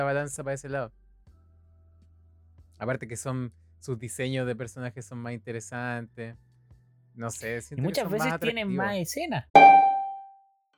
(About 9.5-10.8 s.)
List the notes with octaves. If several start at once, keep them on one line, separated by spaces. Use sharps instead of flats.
G5